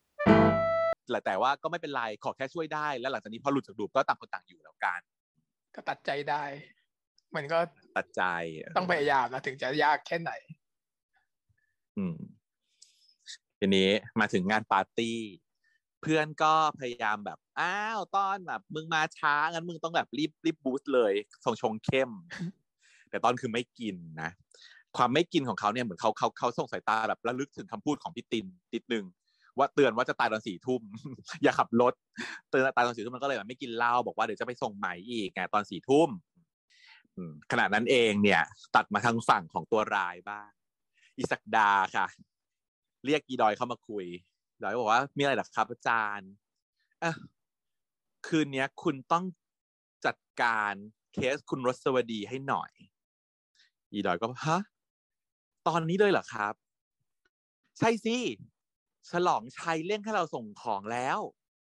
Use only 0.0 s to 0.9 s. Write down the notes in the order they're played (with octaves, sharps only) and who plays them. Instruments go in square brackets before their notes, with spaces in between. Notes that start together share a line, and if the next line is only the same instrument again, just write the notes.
[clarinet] D5
[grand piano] G1 G2 E3 A3 [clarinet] E5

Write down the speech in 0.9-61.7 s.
แต่แต่ว่าก็ไม่เป็นไรขอแค่ช่วยได้ แล้วหลังจากนี้พอหลุดจากดูปก็ต่างคนต่างอยู่แล้วกันก็ตัดใจได้มันก็ตัดใจต้องพยายามนะถึงจะยากแค่ไหนอืมทีนี้มาถึงงานปาร์ตี้เพื่อนก็พยายามแบบอ้าวต้อนแบบมึงมาช้างั้นมึงต้องแบบรีบรีบบูสต์เลยส่งชงเข้มแต่ตอนคือไม่กินนะความไม่กินของเขาเนี่ยเหมือนเขาเขาเขาส่งสายตาแบบระลึกถึงคำพูดของพี่ตินนิดนึงว่าเตือนว่าจะตายตอนสี่ทุ่มอย่าขับรถเตือนตายตอนสี่ทุ่มมันก็เลยแบบไม่กินเหล้าบอกว่าเดี๋ยวจะไปส่งใหม่อีกไงตอนสี่ทุ่มขณะนั้นเองเนี่ยตัดมาทางฝั่งของตัวรายบ้างอิสักดาค่ะเรียกอีดอยเข้ามาคุยดอยบอกว่ามีอะไรหรอครับอาจารย์อะคืนนี้คุณต้องจัดการเคสคุณรสวดีให้หน่อยอีดอยก็ฮะตอนนี้เลยเหรอครับใช่สิฉลองชัยเร่งให้เราส่งของแล้ว